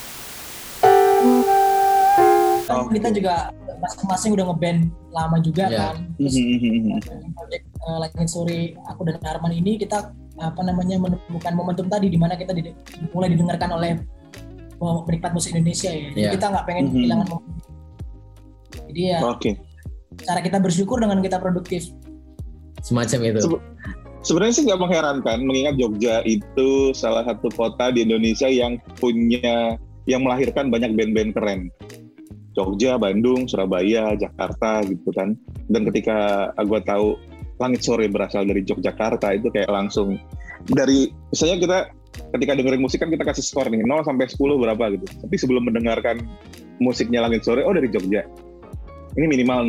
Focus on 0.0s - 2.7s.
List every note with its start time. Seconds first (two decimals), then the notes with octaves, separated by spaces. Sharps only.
0.83 G4 A4 F#5 G5
1.22 B3
1.45 G5
2.18 F4 G#4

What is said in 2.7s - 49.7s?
kan Oke. kita juga masing-masing udah ngeband lama juga Iya. kan. Terus project eh, Langit Sore aku dan Arman ini kita apa namanya menemukan momentum tadi di mana kita mulai didengarkan oleh penikmat musik Indonesia ya. Jadi Iya. kita nggak pengen Mhm. kehilangan momentum. Jadi ya oke cara kita bersyukur dengan kita produktif. semacam itu Sebe- sebenarnya sih nggak mengherankan mengingat Jogja itu salah satu kota di Indonesia yang punya yang melahirkan banyak band-band keren. Jogja, Bandung, Surabaya, Jakarta gitu kan. Dan ketika gue tahu Langit Sore berasal dari Yogyakarta itu kayak langsung dari misalnya kita ketika dengerin musik kan kita kasih skor nih 0 sampai 10 berapa gitu. Tapi sebelum mendengarkan musiknya Langit Sore oh dari Jogja. Ini minimal